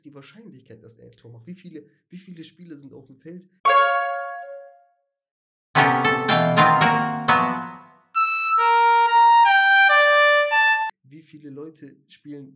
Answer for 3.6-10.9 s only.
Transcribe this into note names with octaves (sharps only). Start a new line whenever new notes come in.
C#5 F5 C#6
C3 B3 C#4 G4 A4 A#4
A4
B2 E3 F5 G5 A5
D#3 B3 C4 F4 A#4 A#5
A#3 F#4 A#4
F3 F#3 B3 E5
E6
A#4
A#5
G5
D5
A5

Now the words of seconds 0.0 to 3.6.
die Wahrscheinlichkeit, dass er ein Tor macht? Wie viele, wie viele Spiele sind auf dem Feld?